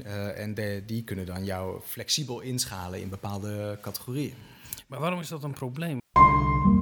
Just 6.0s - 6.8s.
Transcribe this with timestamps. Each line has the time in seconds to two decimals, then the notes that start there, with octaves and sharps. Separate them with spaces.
6.16 C2 D3 C6
6.63 E2 G3 A#3